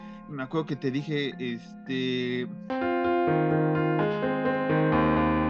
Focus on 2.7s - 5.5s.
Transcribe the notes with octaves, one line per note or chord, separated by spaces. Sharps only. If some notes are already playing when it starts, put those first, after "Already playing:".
Already playing: C4
F4
F4
D#3
D#3
F4
G#3
C4
C4
D#3
D#2
D#2